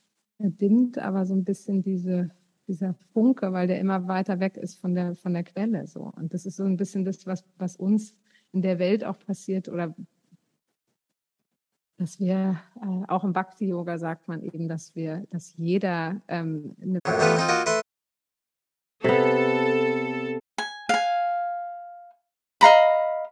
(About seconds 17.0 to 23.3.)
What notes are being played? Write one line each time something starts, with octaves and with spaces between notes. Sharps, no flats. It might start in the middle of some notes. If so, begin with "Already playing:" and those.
A#1 F#2 A2
A1 G3 A3 B3 F4 B4
C4 D#4 F4
A#3 F4 F#4 D#5
A3 B4 E5 C6
C3 B3 A4
G#5
F5 G#5
D#5 F5 A#5 B5